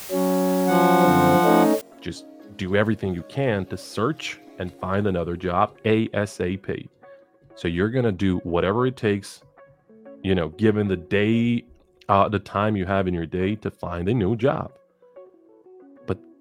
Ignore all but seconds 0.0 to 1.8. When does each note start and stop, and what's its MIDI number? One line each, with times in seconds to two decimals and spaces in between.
0.11 1.02 54
0.11 1.02 61
0.67 1.63 53
0.67 1.63 78
1.02 1.35 42
1.02 1.35 50
1.02 1.35 60
1.44 1.73 57
1.44 1.73 61
1.44 1.73 63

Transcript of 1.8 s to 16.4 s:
just do everything you can to search and find another job ASAP. So you're going to do whatever it takes, you know, given the day, uh, the time you have in your day to find a new job. But